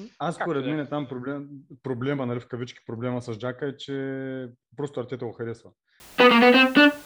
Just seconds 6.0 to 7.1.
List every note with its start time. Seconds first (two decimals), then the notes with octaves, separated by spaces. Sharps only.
6.20 B3
6.31 A#3
6.42 B3
6.54 C4
6.77 D4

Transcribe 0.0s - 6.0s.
Аз според е. мен там проблем, проблема, нали, в кавички проблема с Джака е, че просто Артета го харесва.